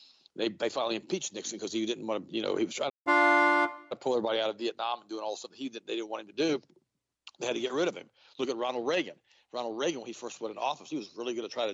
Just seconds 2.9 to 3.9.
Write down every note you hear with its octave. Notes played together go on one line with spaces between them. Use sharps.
D4 F4 F5